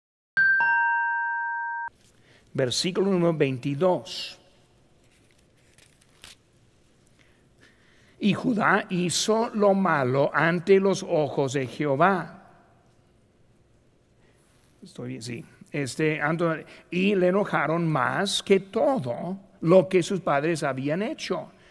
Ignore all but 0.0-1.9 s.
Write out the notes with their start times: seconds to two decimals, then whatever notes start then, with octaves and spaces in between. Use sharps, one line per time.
0.37 G6
0.60 A#5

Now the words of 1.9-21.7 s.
versículo número 22. Y Judá hizo lo malo ante los ojos de Jehová. Estoy bien, sí. Este, y le enojaron más que todo lo que sus padres habían hecho